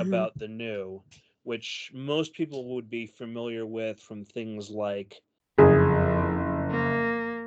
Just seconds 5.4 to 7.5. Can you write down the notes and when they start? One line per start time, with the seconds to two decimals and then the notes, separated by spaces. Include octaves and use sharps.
5.58 F#1 F2 G#4
6.71 A#3